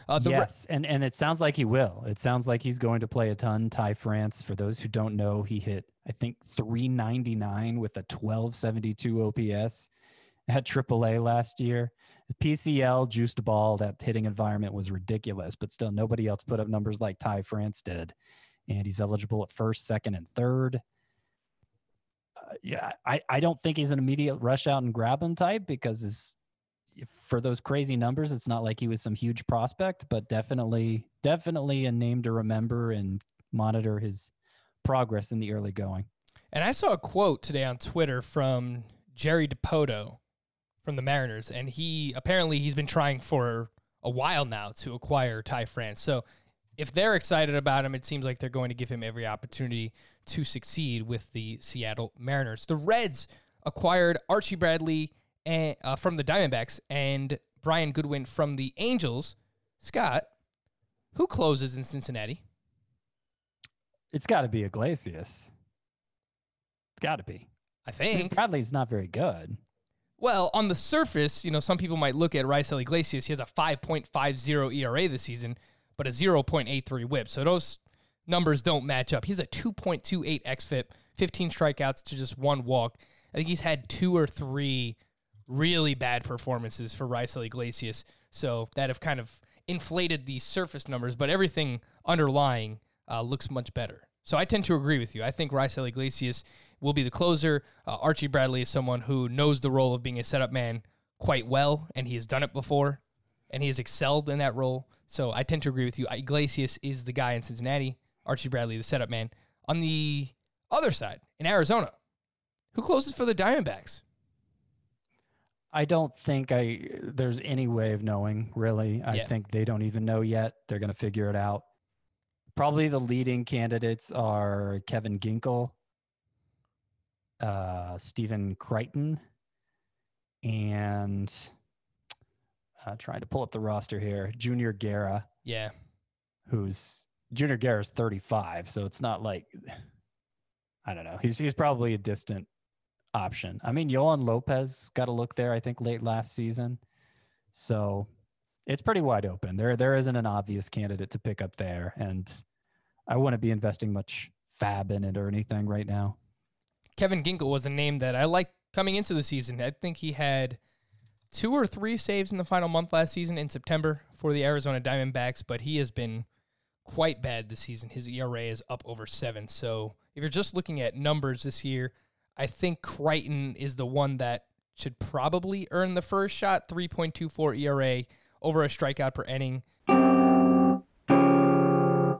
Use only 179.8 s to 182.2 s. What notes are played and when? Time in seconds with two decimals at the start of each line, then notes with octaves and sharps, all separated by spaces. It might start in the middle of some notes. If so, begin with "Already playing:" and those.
179.89 F#2 C4 G4
181.10 C#3 F3 C#4 G4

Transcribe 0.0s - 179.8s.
Uh, the Re- yes, and and it sounds like he will. It sounds like he's going to play a ton. Ty France, for those who don't know, he hit I think 399 with a 1272 OPS at AAA last year. PCL juiced ball. That hitting environment was ridiculous, but still nobody else put up numbers like Ty France did. And he's eligible at first, second, and third. Uh, yeah, I, I don't think he's an immediate rush out and grab him type because his for those crazy numbers, it's not like he was some huge prospect, but definitely, definitely a name to remember and monitor his progress in the early going. And I saw a quote today on Twitter from Jerry Dipoto from the Mariners, and he apparently he's been trying for a while now to acquire Ty France. So if they're excited about him, it seems like they're going to give him every opportunity to succeed with the Seattle Mariners. The Reds acquired Archie Bradley and, uh, from the Diamondbacks and Brian Goodwin from the Angels. Scott, who closes in Cincinnati? It's got to be Iglesias. It's got to be. I think Bradley's not very good. Well, on the surface, you know, some people might look at Raisel Iglesias. He has a 5.50 ERA this season, but a 0.83 whip. So those numbers don't match up. He's a 2.28 xFIP, 15 strikeouts to just one walk. I think he's had two or three really bad performances for Raisel Iglesias. So that have kind of inflated the surface numbers, but everything underlying uh, looks much better. So I tend to agree with you. I think Raisel Iglesias will be the closer. Uh, Archie Bradley is someone who knows the role of being a setup man quite well, and he has done it before, and he has excelled in that role. So I tend to agree with you. Iglesias is the guy in Cincinnati. Archie Bradley, the setup man. On the other side, in Arizona, who closes for the Diamondbacks? I don't think I there's any way of knowing really. I Yeah. think they don't even know yet. They're going to figure it out. Probably the leading candidates are Kevin Ginkel, uh, Stephen Crichton, and uh, trying to pull up the roster here, Junior Guerra, Yeah. who's Junior Guerra's 35, so it's not like I don't know. He's he's probably a distant option. I mean, Yoan Lopez got a look there, I think, late last season. So it's pretty wide open. There there isn't an obvious candidate to pick up there. And I wouldn't be investing much FAAB in it or anything right now. Kevin Ginkel was a name that I liked coming into the season. I think he had two or three saves in the final month last season in September for the Arizona Diamondbacks, but he has been quite bad this season. His ERA is up over seven. So if you're just looking at numbers this year, I think Crichton is the one that should probably earn the first shot 3.24 ERA over a strikeout per inning.